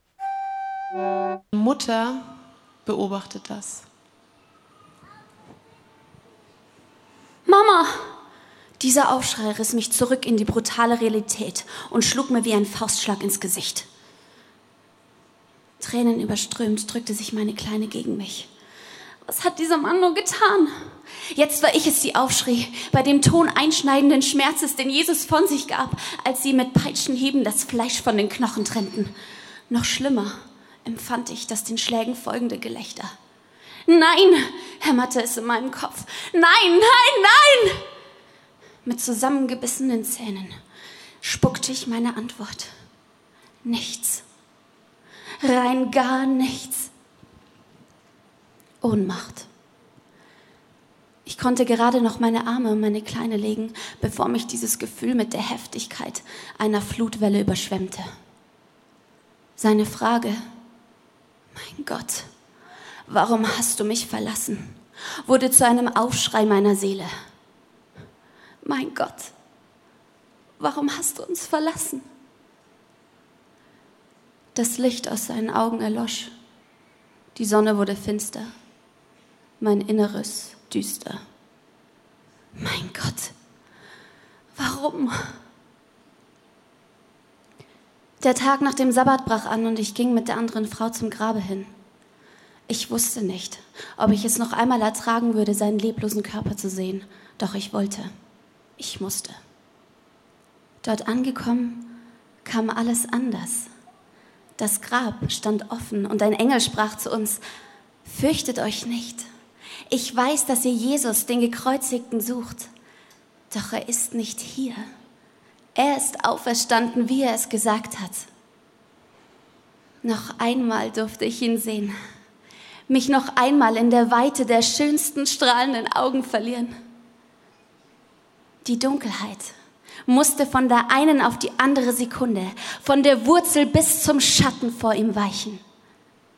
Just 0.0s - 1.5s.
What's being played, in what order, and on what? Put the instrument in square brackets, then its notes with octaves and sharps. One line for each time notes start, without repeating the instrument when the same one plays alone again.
[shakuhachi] G5
[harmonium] G3 F#4